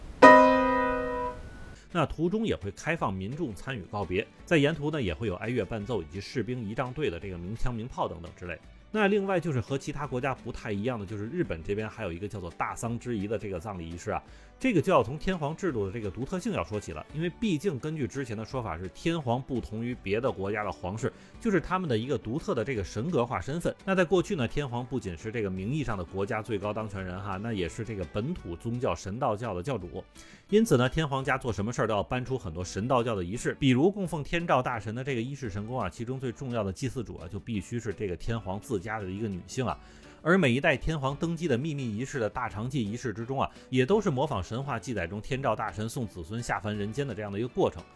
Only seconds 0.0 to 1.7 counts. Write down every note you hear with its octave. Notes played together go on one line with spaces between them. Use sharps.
C4 B4 D#5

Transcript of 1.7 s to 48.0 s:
那途中也会开放民众参与告别，在沿途呢也会有哀乐伴奏以及士兵仪仗队的这个鸣枪鸣炮等等之类。那另外就是和其他国家不太一样的，就是日本这边还有一个叫做大丧之仪的这个葬礼仪式啊，这个就要从天皇制度的这个独特性要说起了，因为毕竟根据之前的说法是天皇不同于别的国家的皇室，就是他们的一个独特的这个神格化身份。那在过去呢，天皇不仅是这个名义上的国家最高当权人哈，那也是这个本土宗教神道教的教主。因此呢，天皇家做什么事儿都要搬出很多神道教的仪式，比如供奉天照大神的这个一世神宫啊，其中最重要的祭祀主啊，就必须是这个天皇自。家的一个女性啊，而每一代天皇登基的秘密仪式的大长祭仪式之中啊，也都是模仿神话记载中天照大神送子孙下凡人间的这样的一个过程。